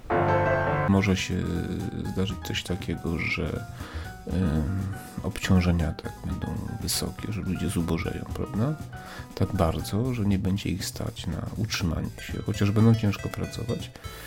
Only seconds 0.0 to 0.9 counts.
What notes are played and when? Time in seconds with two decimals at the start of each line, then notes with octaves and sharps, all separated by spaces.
0.10 G1 F2 D3 F4 A4
0.28 A4 C5
0.46 C5 E5
0.67 D3